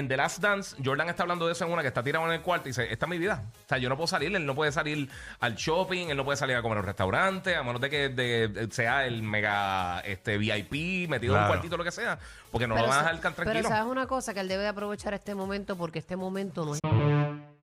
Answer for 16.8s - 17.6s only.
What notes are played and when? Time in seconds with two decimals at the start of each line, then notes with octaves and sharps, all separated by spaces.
16.84 D#3
16.91 A2
16.99 D3